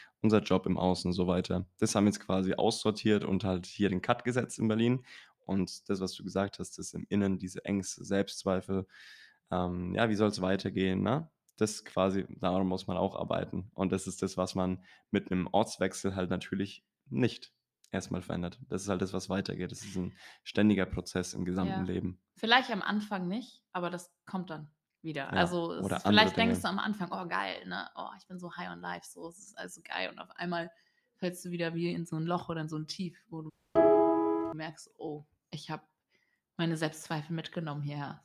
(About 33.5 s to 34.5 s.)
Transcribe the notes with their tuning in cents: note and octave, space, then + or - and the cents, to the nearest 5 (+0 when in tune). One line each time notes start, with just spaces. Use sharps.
E4 +0 G#4 +0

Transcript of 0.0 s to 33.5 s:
unser Job im Außen und so weiter. Das haben wir jetzt quasi aussortiert und halt hier den Cut gesetzt in Berlin. Und das, was du gesagt hast, das im Innen, diese Ängste, Selbstzweifel, ähm, ja, wie soll es weitergehen, ne? Das quasi, daran muss man auch arbeiten. Und das ist das, was man mit einem Ortswechsel halt natürlich nicht erstmal verändert. Das ist halt das, was weitergeht. Das ist ein ständiger Prozess im gesamten Ja. Leben. Vielleicht am Anfang nicht, aber das kommt dann wieder. Ja, also ist, vielleicht denkst Dinge. du am Anfang, oh geil, ne? Oh, ich bin so high on life, so es ist also geil. Und auf einmal fällst du wieder wie in so ein Loch oder in so ein Tief, wo du